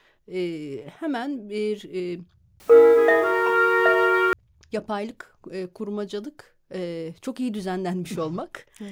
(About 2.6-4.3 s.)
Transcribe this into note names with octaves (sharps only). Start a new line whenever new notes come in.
C#4 E4 A#4
E4 G#4
E5
F#4 A#4
B5
E5